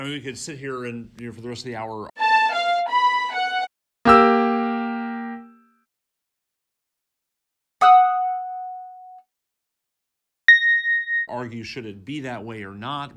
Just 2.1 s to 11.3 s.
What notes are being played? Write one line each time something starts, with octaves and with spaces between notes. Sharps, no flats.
A5
F5
B5
F#5
A#3 G4 E6
F#5 D#6 E6 F#6
A#6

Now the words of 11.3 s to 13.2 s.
argue should it be that way or not.